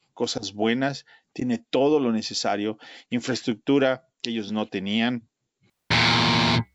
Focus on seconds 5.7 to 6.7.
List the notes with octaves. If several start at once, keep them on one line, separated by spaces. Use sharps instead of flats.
E2 A#2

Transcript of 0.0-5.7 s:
cosas buenas, tiene todo lo necesario, infraestructura que ellos no tenían,